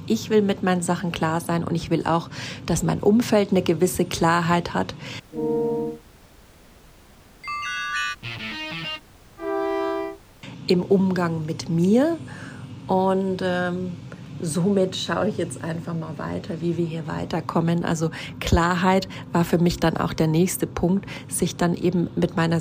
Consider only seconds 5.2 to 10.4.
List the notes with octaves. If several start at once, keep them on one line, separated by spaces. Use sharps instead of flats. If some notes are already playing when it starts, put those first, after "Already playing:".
D3 D#3 A3 A#3 D#4 A#4
D6 C7
F#6 G#6 B6 E7 F7
G#6
F#6 A6 A#6 D#7 F#7
A#2
A2
D#4
E3
D#4
E4 G4